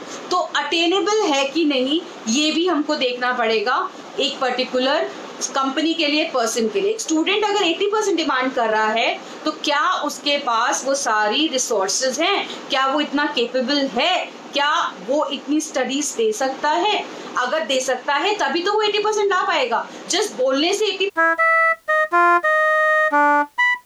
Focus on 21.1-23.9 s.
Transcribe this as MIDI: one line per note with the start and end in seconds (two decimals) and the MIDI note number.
21.17 21.33 64
21.39 21.72 76
21.89 22.04 75
22.13 22.37 65
22.44 23.08 75
23.12 23.42 62
23.59 23.74 83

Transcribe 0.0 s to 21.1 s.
तो अटेनेबल है कि नहीं ये भी हमको देखना पड़ेगा एक पर्टिकुलर कंपनी के लिए पर्सन के लिए। स्टूडेंट अगर 80 परसेंट डिमांड कर रहा है तो क्या उसके पास वो सारी रिसोर्सेज हैं? क्या वो इतना केपेबल है? क्या वो इतनी स्टडीज़ दे सकता है? अगर दे सकता है तभी तो वो 80 परसेंट ला पाएगा। जस्ट बोलने से 80